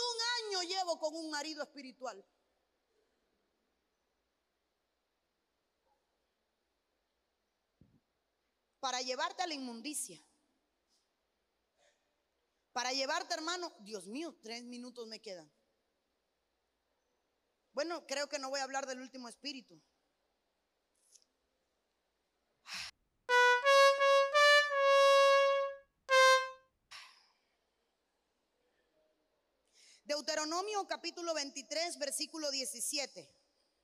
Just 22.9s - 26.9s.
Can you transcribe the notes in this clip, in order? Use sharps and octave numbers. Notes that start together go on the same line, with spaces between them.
B4
C#5
C#5
D5
C#5
C5